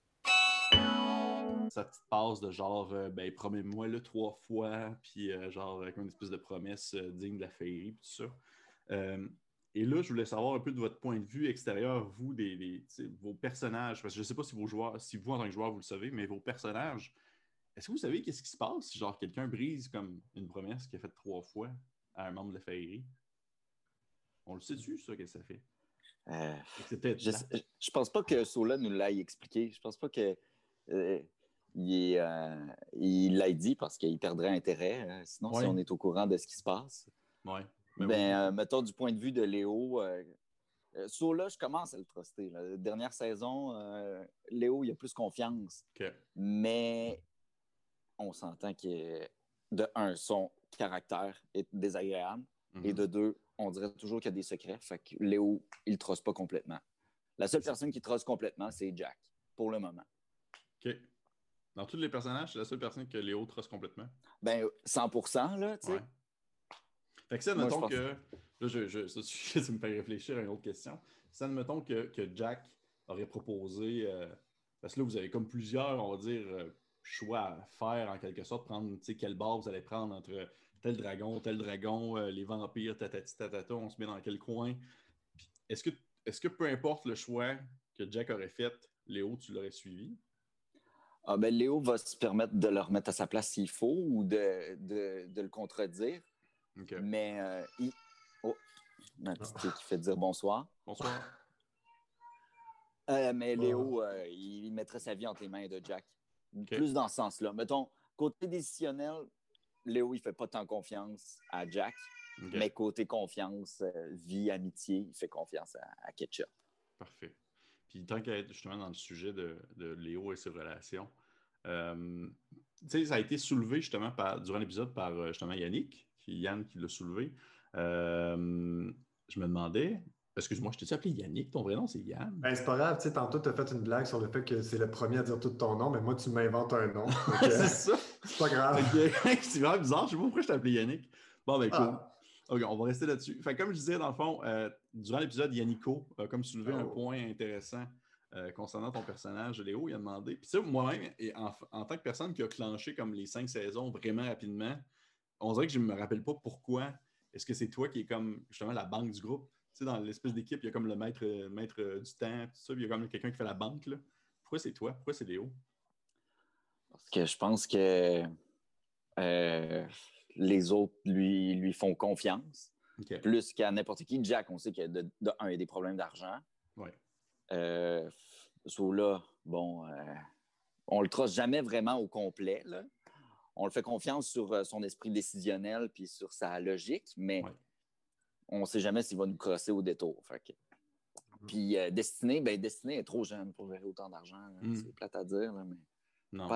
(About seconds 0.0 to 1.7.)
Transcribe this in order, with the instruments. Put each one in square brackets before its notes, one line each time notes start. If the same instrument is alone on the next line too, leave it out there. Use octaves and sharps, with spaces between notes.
[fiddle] F#5 E6 [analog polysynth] C#6
[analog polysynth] A3 B3 [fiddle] C#4 [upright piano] F#7